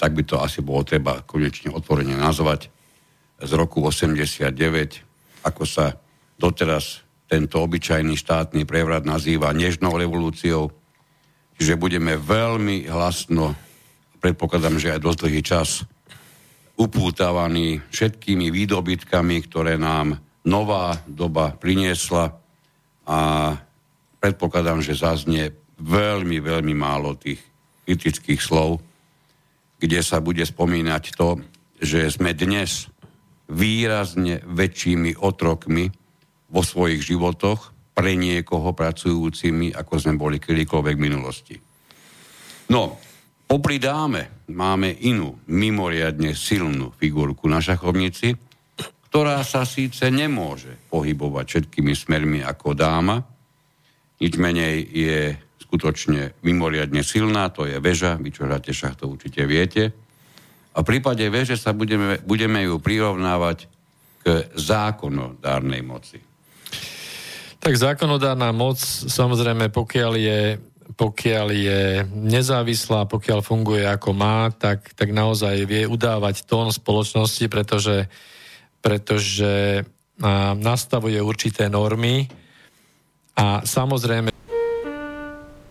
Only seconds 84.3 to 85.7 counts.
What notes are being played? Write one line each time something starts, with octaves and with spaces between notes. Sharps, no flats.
A#4
D4